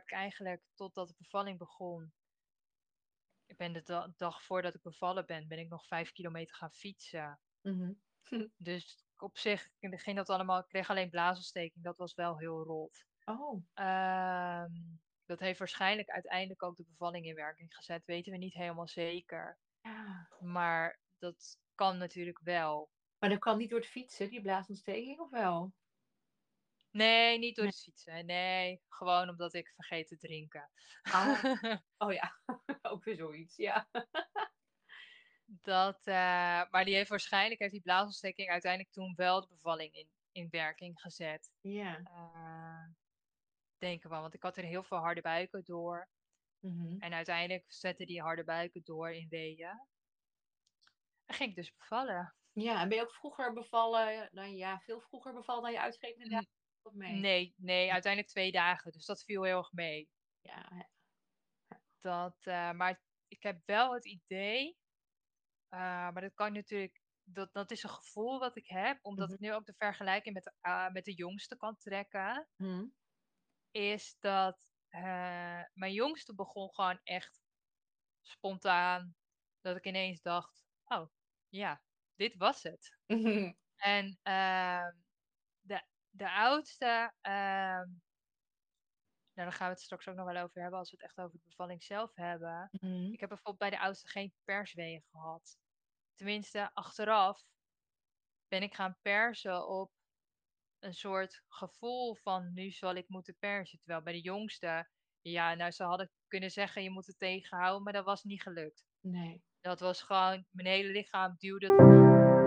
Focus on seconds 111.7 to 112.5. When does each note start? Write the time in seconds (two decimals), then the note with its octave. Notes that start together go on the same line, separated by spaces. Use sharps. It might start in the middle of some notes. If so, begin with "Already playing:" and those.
Already playing: G4
111.79 C3 E3 G3